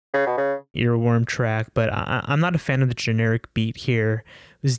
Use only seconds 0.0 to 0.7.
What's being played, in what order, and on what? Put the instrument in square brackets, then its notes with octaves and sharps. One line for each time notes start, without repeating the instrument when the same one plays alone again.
[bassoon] C#3
B2
C#3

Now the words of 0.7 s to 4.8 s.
earworm track, but I, am not a fan of the generic beat here. It was